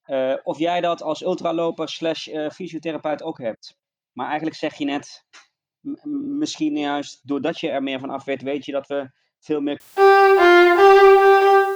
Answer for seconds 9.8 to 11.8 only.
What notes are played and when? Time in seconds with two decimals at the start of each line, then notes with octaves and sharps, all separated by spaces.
9.98 G4
10.38 F4
10.78 G4
11.18 G4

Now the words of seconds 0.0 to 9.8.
Uh, of jij dat als ultraloper slash uh, fysiotherapeut ook hebt. Maar eigenlijk zeg je net, misschien juist doordat je er meer van af weet, weet je dat we veel meer